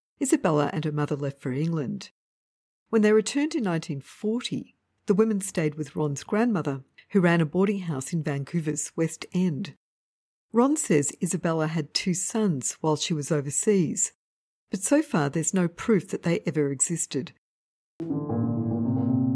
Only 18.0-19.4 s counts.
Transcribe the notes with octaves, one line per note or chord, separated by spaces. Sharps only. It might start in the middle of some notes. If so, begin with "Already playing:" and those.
Already playing: E3
D3
A#2
D3
A2
A#2
C3
A#2
C3